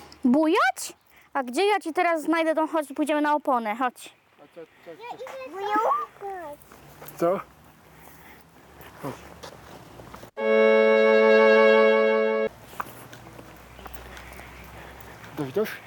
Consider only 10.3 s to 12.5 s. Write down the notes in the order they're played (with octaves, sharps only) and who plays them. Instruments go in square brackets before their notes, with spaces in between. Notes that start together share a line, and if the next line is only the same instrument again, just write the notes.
[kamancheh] A3 C#5